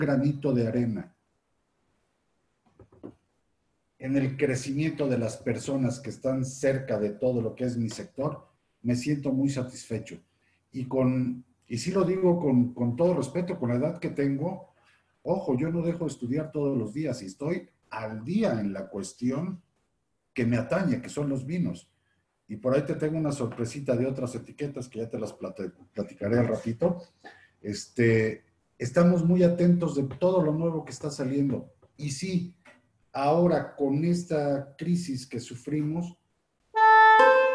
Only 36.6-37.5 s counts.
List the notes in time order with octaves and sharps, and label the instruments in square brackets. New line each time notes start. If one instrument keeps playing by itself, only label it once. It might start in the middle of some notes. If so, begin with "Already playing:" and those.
[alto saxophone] A4
[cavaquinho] C5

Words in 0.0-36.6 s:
granito de arena en el crecimiento de las personas que están cerca de todo lo que es mi sector, me siento muy satisfecho. Y con, y sí lo digo con, con todo respeto, con la edad que tengo, ojo, yo no dejo de estudiar todos los días y estoy al día en la cuestión que me atañe, que son los vinos. Y por ahí te tengo una sorpresita de otras etiquetas que ya te las platicaré al ratito. Este, estamos muy atentos de todo lo nuevo que está saliendo. Y sí, ahora con esta crisis que sufrimos,